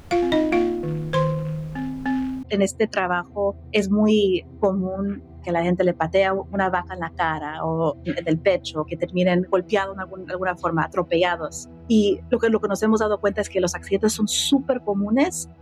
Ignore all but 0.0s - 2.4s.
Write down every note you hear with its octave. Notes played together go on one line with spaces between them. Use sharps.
F4 F5
C4
D#4 D#5
A#3 F4 F5
D#3
D#3 C5 C6
D#3
C4
C4